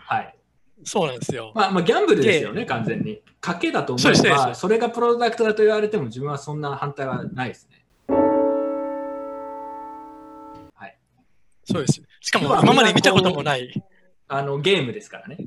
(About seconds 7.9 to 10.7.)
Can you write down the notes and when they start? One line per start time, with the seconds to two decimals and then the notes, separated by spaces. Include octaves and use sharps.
8.09 C#4 D#4 A4 C#5